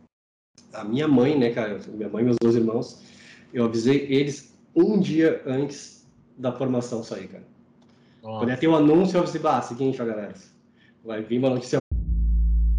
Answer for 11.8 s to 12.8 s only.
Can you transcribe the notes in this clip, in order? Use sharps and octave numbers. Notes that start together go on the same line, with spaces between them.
A1